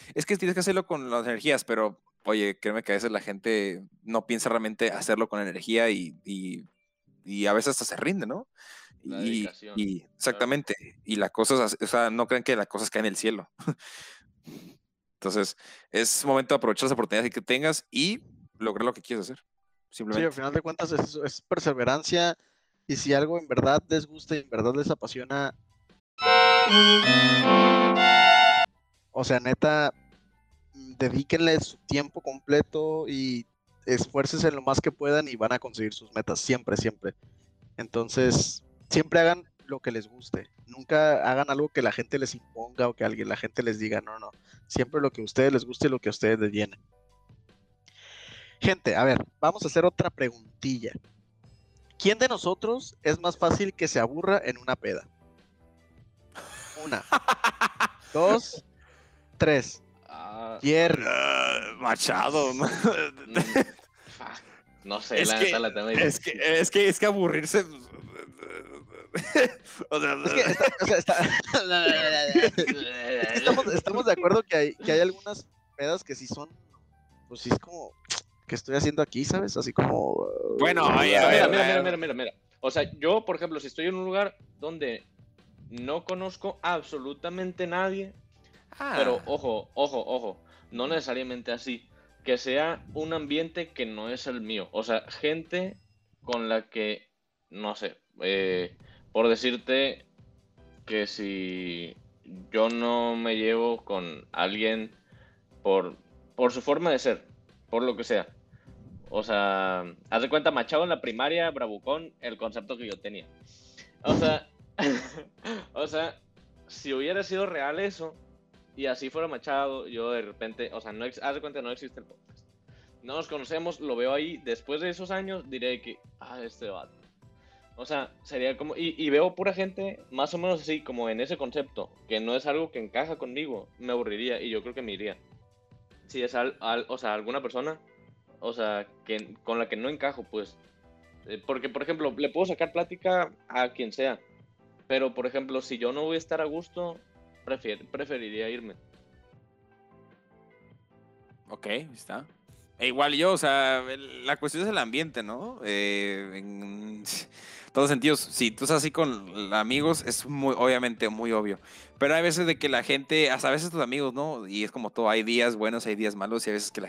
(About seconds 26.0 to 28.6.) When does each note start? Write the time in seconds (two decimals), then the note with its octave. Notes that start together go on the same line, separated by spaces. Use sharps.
26.23 A#4 C5 F#5 E6
26.69 G#3 G#4 C#6 F#6 G6
27.05 C3 B3 D#5 E5 A6
27.43 G3 A3 B3 C4 F4
27.97 F5 F#5 A5 A#5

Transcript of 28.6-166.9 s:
o sea, neta, mm, dedíquenle su tiempo completo y esfuércense lo más que puedan y van a conseguir sus metas, siempre, siempre. Entonces, siempre hagan lo que les guste. Nunca hagan algo que la gente les imponga o que alguien, la gente les diga, no, no. Siempre lo que a ustedes les guste y lo que a ustedes les llene. Gente, a ver, vamos a hacer otra preguntilla. ¿Quién de nosotros es más fácil que se aburra en una peda? Una, dos, tres. Uh, Machado. Mm, no sé, es la que, la tengo es, que, es, que, es que aburrirse o sea, es que está, o sea, está... estamos, estamos, de acuerdo que hay, que hay algunas pedas que sí son, pues sí es como, que estoy haciendo aquí, sabes? Así como... Bueno, uh, mira, mira, mira, mira, mira, mira. O sea, yo, por ejemplo, si estoy en un lugar donde no conozco absolutamente nadie, ah. pero ojo, ojo, ojo, no necesariamente así, que sea un ambiente que no es el mío, o sea, gente con la que, no sé, eh, por decirte que si yo no me llevo con alguien por, por su forma de ser, por lo que sea. O sea, haz de cuenta, Machado en la primaria, Bravucón, el concepto que yo tenía. O sea, o sea, si hubiera sido real eso, y así fuera Machado, yo de repente, o sea, no, haz de cuenta, no existe el podcast. No nos conocemos, lo veo ahí, después de esos años diré que, ah, este vato o sea, sería como. Y, veo pura gente más o menos así, como en ese concepto, que no es algo que encaja conmigo, me aburriría y yo creo que me iría. Si es al, o sea, alguna persona, o sea, que, con la que no encajo, pues. Eh, porque, por ejemplo, le puedo sacar plática a quien sea, pero, por ejemplo, si yo no voy a estar a gusto, prefier, preferiría irme. Ok, está. E igual yo, o sea, la cuestión es el ambiente, ¿no? Eh, en todos sentidos, si tú estás así con amigos, es muy, obviamente muy obvio. Pero hay veces de que la gente, hasta a veces tus amigos, ¿no? Y es como todo, hay días buenos, hay días malos, y hay veces que la